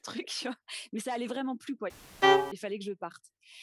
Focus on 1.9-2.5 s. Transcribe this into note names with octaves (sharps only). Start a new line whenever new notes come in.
C#3 G4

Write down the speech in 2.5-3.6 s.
Il fallait que je parte.